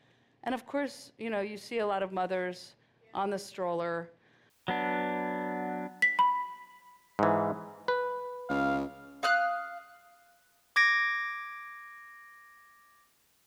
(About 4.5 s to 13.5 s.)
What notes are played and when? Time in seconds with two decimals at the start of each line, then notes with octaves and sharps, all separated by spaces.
4.68 F#3 B3 D4
6.02 B6
6.19 B5
7.19 G#2 E3
7.88 B4
8.49 C#2 F5
9.23 F5 D#6 F6 F#6
10.76 D6 G#6 A#6 D7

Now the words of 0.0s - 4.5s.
And of course, you know, you see a lot of mothers on the stroller.